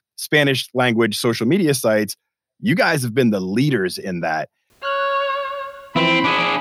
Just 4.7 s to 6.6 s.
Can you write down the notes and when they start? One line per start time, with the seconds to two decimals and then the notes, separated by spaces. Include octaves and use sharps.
4.83 C#5 F6 F#6
5.96 E3 F3 C4 E4 B5
6.24 D4 G#4